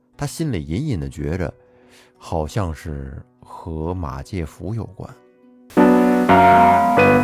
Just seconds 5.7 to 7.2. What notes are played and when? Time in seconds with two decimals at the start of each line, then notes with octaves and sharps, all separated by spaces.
5.77 F#3 B3 D4 E5 A5
6.29 F#2 F5 A#5 F6
6.51 G#3 B3
6.97 G1 B4 D#7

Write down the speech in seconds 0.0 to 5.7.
他心里隐隐的觉着，好像是和马介甫有关。